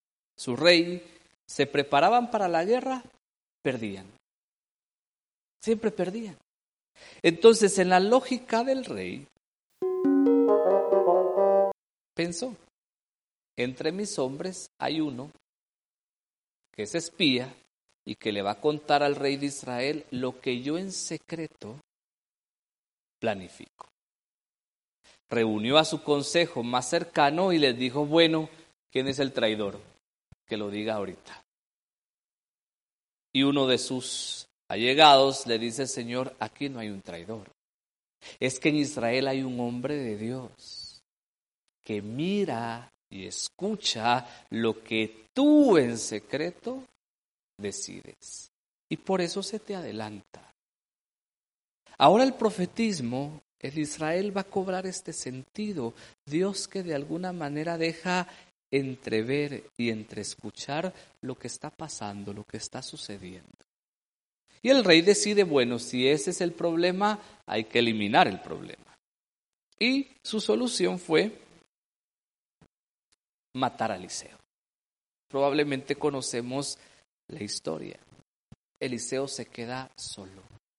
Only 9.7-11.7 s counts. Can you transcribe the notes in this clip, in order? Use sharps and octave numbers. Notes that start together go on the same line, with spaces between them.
F#4
C#4
A#4
G#3 D#5
F#3
G3 A#4
G3 F#4
F3
F#3 D#5
G3 A#4